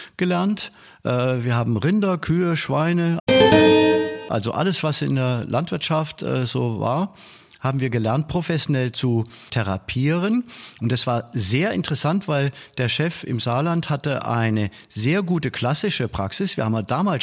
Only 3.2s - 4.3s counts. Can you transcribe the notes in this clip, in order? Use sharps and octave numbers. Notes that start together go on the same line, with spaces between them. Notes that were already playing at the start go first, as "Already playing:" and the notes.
C4
A4
D#4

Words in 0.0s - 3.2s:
gelernt. Äh, wir haben Rinder, Kühe, Schweine,